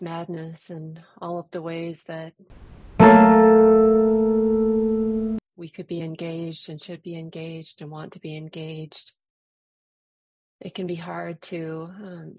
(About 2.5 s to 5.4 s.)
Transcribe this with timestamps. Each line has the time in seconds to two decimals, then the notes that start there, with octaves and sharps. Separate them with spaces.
2.99 A3 A#3 A4